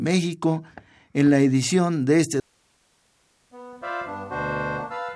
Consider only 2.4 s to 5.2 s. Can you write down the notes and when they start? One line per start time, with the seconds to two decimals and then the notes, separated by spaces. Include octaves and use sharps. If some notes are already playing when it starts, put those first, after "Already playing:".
3.52 B3
3.82 F4 C5 D5 E5 F5 B5
4.07 G2 B3 D4
4.30 D2 B2 D4 F#4 C5
4.78 A#3 D4
4.90 B4 F5 A5 E6